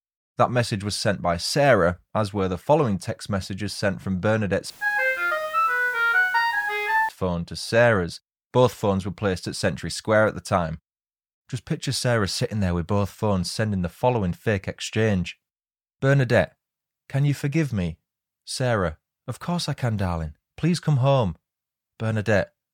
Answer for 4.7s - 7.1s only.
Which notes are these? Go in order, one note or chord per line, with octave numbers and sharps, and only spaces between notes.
G#5
C5
F4
D#5
E6
B4
A#4
F#5
A#5
G#5
G#4
A5